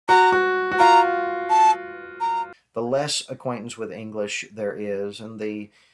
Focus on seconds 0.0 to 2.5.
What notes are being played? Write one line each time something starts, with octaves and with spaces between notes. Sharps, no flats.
F#4 A#5
F#4
F#4
F4 A#5
A5
A#5